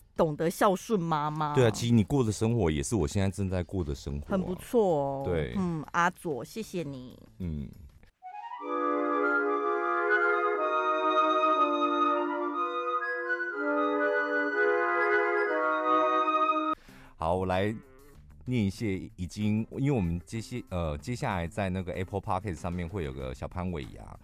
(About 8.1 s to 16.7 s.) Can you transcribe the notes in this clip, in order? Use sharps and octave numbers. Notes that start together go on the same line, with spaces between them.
F#5
G#5
A#5
B5
D4 F4 G#4 B4 D6
D#6
D6
F6
D6
F4 G#4 B4
F#6
F6
D#6
D#4 F#4 A#4 D#6
D4 F4 A#4
A#5
B5
D6
F4 B4 D#6
G#6
F#6
F#6
D4 G#4 B4 F6
D#6
F#6
F4 G#4 B4
G#6
F#6
F6
G#6
D#4 F#4 B4 F#6
F6
D#6
D#6
D#4 A#4